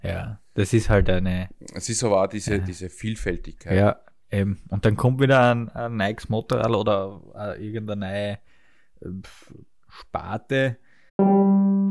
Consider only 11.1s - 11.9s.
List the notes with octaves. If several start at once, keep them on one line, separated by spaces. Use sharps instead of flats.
G3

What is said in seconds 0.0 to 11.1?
Ja, das ist halt eine. Es ist aber auch diese, ja. diese Vielfältigkeit. Ja, eben. Und dann kommt wieder ein, ein neues Motorrad oder äh, irgendeine neue äh, Sparte,